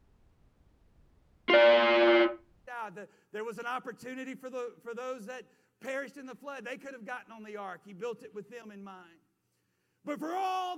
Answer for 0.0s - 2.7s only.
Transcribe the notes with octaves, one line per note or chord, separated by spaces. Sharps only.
F4 D5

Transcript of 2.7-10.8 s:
out. The, there was an opportunity for, the, for those that perished in the flood. They could have gotten on the ark. He built it with them in mind. But for all